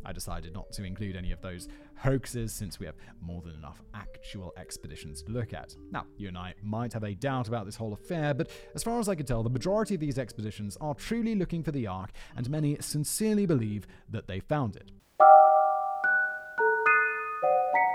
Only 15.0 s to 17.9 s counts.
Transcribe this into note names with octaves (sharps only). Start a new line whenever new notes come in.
D#5 F#5 G5 D6 E6 F6
F#6
A4 A#5 F#6
D#6 F#6 A6 C7 D#7
C5 D5 F#5
F#5 A#5 B6 C#7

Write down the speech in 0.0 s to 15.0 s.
I decided not to include any of those hoaxes since we have more than enough actual expeditions to look at. Now, you and I might have a doubt about this whole affair, but as far as I can tell, the majority of these expeditions are truly looking for the Ark, and many sincerely believe that they found it.